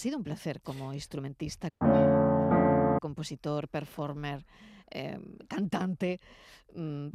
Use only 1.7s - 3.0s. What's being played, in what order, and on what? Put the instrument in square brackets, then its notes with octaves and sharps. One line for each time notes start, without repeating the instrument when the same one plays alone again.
[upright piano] F2 D3 F3 A3 C#4
F2 D3 F3 A3 C#4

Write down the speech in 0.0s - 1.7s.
sido un placer como instrumentista,